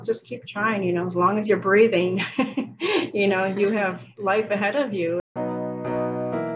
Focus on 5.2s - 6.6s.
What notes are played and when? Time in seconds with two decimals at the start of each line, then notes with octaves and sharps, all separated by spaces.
5.36 B2 F#3 B3 D#4
5.85 B2 F#3 B3 D#4
6.32 E3 A#3 E4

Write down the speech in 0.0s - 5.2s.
Just keep trying. You know, as long as you're breathing, you know, you have life ahead of you.